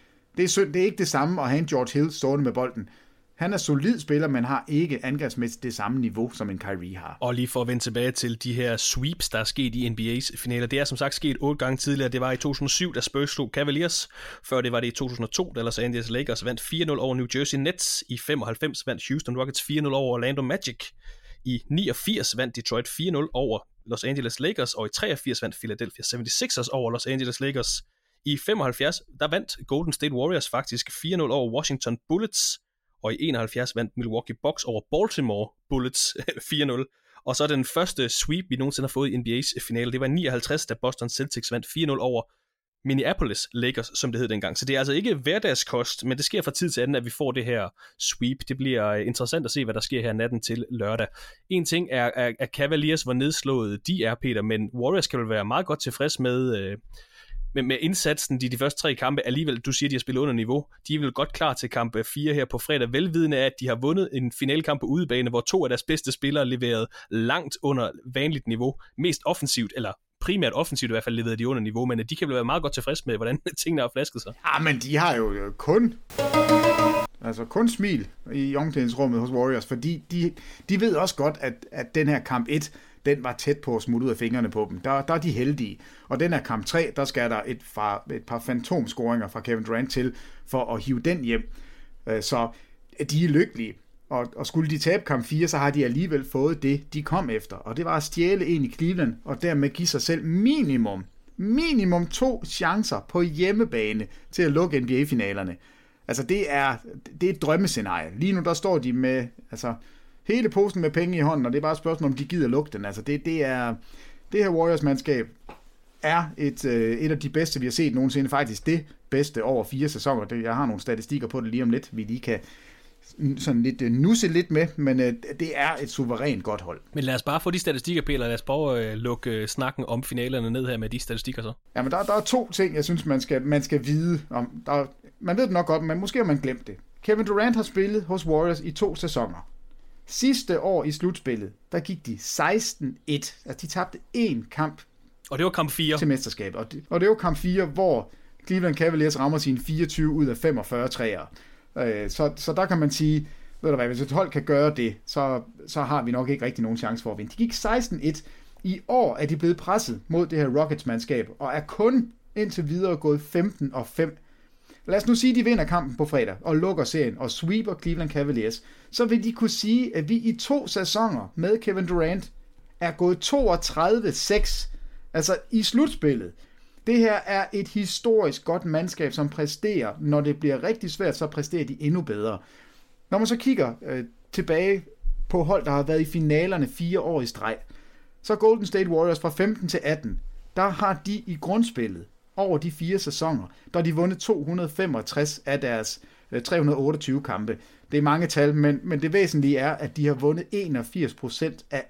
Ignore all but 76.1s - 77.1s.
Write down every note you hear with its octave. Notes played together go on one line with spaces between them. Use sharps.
C#4
D#4
D#4
E4
D#4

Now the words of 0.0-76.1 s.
det er synd. Det er ikke det samme at have en George Hill stående med bolden. Han er solid spiller, men har ikke angrebsmæssigt det samme niveau, som en Kyrie har. Og lige for at vende tilbage til de her sweeps, der er sket i NBA's finaler. Det er som sagt sket otte gange tidligere. Det var i 2007, da Spurs slog Cavaliers. Før det var det i 2002, da Los Angeles Lakers vandt 4-0 over New Jersey Nets. I 95 vandt Houston Rockets 4-0 over Orlando Magic. I 89 vandt Detroit 4-0 over Los Angeles Lakers, og i 83 vandt Philadelphia 76ers over Los Angeles Lakers. I 75, der vandt Golden State Warriors faktisk 4-0 over Washington Bullets, og i 71 vandt Milwaukee Bucks over Baltimore Bullets 4-0. Og så den første sweep, vi nogensinde har fået i NBA's finale, det var i 59, da Boston Celtics vandt 4-0 over Minneapolis Lakers, som det hed dengang. Så det er altså ikke hverdagskost, men det sker fra tid til anden, at vi får det her sweep. Det bliver øh, interessant at se, hvad der sker her natten til lørdag. En ting er, at Cavaliers hvor nedslået de er, Peter, men Warriors kan vel være meget godt tilfreds med, øh, med, med indsatsen de, de første tre kampe. Alligevel, du siger, de har spillet under niveau. De er vel godt klar til kamp øh, 4 her på fredag, velvidende af, at de har vundet en finalkamp på udebane, hvor to af deres bedste spillere leverede langt under vanligt niveau. Mest offensivt, eller primært offensivt i hvert fald leverede de under niveau, men øh, de kan vel være meget godt tilfreds med, hvordan tingene har flasket sig. Ja, men de har jo øh, kun